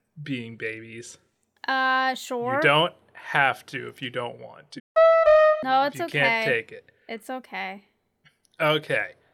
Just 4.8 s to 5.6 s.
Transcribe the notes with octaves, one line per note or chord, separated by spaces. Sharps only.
E5
D#5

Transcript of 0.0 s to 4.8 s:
being babies? Uh, sure. You don't have to if you don't want to.